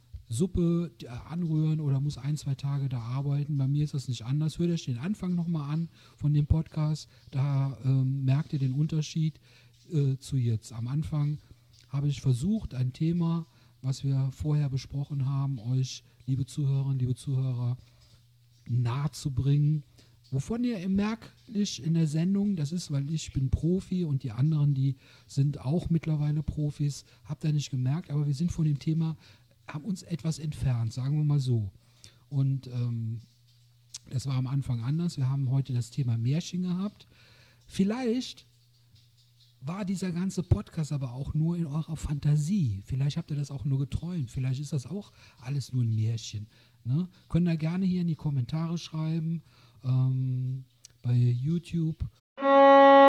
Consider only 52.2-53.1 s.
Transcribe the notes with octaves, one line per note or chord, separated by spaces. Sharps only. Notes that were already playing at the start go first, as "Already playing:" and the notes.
C#4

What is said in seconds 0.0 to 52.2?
Suppe äh, anrühren oder muss ein, zwei Tage da arbeiten. Bei mir ist das nicht anders. Hört euch den Anfang nochmal an von dem Podcast. Da ähm, merkt ihr den Unterschied äh, zu jetzt. Am Anfang habe ich versucht, ein Thema, was wir vorher besprochen haben, euch, liebe Zuhörerinnen, liebe Zuhörer, nahe zu bringen. Wovon ihr merklich in der Sendung, das ist, weil ich bin Profi und die anderen, die sind auch mittlerweile Profis, habt ihr nicht gemerkt, aber wir sind von dem Thema, haben uns etwas entfernt, sagen wir mal so. Und ähm, das war am Anfang anders. Wir haben heute das Thema Märchen gehabt. Vielleicht war dieser ganze Podcast aber auch nur in eurer Fantasie. Vielleicht habt ihr das auch nur geträumt. Vielleicht ist das auch alles nur ein Märchen. Ne? Könnt ihr gerne hier in die Kommentare schreiben, ähm, bei YouTube